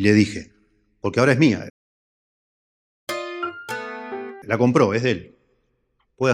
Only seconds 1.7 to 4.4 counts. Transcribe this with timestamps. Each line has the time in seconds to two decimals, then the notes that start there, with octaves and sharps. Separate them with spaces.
3.09 F4 D#5
3.43 F6
3.69 A3 B3
4.12 G4